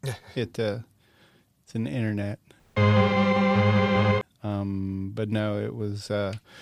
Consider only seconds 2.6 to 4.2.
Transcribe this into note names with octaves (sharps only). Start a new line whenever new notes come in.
G#2 C5
G3
G3
G3
G#2
G3
G#2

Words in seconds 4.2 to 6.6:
um, but no, it was uh,